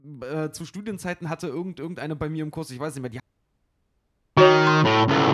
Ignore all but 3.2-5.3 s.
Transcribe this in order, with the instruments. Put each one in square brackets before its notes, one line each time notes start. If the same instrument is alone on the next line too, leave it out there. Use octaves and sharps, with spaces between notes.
[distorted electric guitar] D#3 [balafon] F#4 C#5
[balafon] C6
[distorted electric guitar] A2
C#2 A2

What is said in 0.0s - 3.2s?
äh, zu Studienzeiten hatte irgend, irgendeine bei mir im Kurs, ich weiß nicht mehr, die